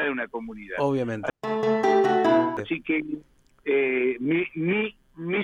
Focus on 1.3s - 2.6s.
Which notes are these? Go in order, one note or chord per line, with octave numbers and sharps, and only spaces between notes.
A3
A3
A3 G4
A3 F#4
B2 E4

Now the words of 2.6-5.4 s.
Así que eh, mi, mi, mi